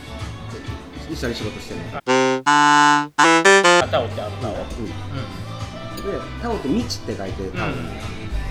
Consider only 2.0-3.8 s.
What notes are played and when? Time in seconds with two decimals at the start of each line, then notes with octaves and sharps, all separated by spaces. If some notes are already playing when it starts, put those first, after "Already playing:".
2.08 C3
2.47 D3
3.19 D3
3.25 E3
3.45 G3
3.64 F3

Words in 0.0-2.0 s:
一緒に仕事してるの。